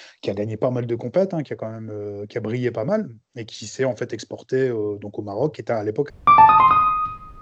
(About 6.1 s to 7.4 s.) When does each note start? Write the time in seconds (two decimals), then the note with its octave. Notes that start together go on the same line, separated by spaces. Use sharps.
6.27 D6
6.38 A5
6.49 D#6
6.60 C6
6.71 D#6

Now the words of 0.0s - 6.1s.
qui a gagné pas mal de compètes, hein, qui a quand même qui a brillé pas mal, et qui s'est en fait exporté donc au Maroc, qui était à l'époque